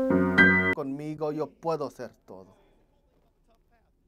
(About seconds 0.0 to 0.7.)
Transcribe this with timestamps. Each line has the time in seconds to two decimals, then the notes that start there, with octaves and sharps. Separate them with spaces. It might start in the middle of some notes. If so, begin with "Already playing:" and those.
Already playing: C4
0.10 F#2
0.38 F#2 G6 B6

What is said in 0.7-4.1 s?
conmigo yo puedo hacer todo.